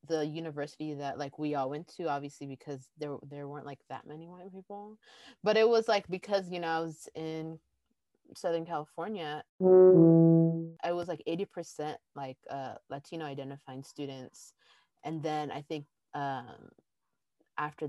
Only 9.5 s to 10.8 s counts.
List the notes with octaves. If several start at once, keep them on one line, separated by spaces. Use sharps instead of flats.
F#3
E3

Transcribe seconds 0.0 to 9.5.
the university that like we all went to, obviously because there there weren't like that many white people, but it was like because you know I was in Southern California,